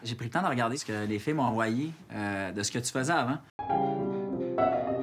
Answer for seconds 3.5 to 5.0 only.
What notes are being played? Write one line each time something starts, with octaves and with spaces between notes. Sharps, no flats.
G#5
C#3 E3 G3 F5 G5
B2 G3
C3 F3
B2 F#3 E5 F#5
D#5 F5
C3 D#5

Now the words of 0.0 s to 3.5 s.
J'ai pris le temps de regarder ce que les filles m'ont envoyé euh, de ce que tu faisais avant.